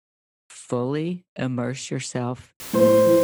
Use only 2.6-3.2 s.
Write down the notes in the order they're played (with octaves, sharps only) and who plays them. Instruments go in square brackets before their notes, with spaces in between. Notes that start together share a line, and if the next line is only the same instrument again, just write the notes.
[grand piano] A2 C5
E3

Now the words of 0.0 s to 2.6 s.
Fully immerse yourself